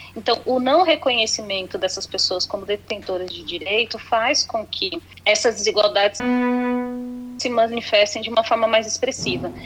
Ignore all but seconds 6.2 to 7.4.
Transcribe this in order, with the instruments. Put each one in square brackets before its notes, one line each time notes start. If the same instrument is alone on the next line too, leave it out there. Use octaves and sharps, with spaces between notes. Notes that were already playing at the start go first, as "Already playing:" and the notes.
Already playing: [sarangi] B3